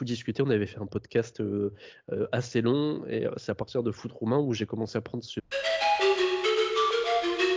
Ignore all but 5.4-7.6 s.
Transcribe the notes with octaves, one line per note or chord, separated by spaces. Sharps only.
C#5
E5
G#5
G4
F#4
A4
A4
D6
A#4
F5
F4
F#4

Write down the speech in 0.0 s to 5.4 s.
discuté, on avait fait un podcast euh, euh, assez long, et c'est à partir de Foot Roumain où j'ai commencé à prendre ce